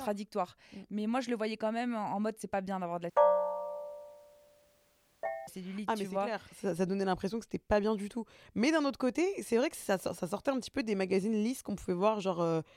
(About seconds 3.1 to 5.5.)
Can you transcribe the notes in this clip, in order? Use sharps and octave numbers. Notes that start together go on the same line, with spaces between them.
C5 D5 F5 A5 A#5 D6
E5 G5